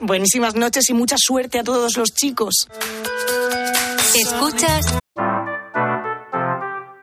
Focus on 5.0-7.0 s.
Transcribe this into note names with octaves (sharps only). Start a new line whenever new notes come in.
A2 G3 C4 F4
D5
B2 A3 D4 B4
A4
C3 F3 C4 A4
G4